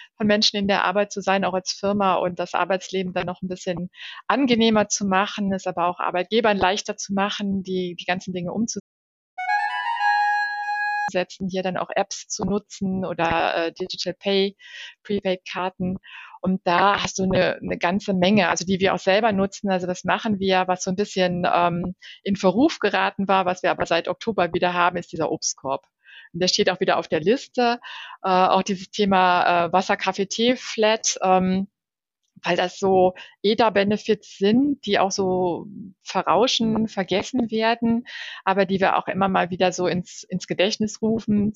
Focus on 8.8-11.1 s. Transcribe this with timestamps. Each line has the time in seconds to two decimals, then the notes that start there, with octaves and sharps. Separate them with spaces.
9.38 F#5
9.48 G#5
9.58 A5
9.69 B5
9.85 A#5
10.00 G#5
10.62 G#5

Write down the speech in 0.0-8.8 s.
von Menschen in der Arbeit zu sein, auch als Firma und das Arbeitsleben dann noch ein bisschen angenehmer zu machen, es aber auch Arbeitgebern leichter zu machen, die, die ganzen Dinge umzusetzen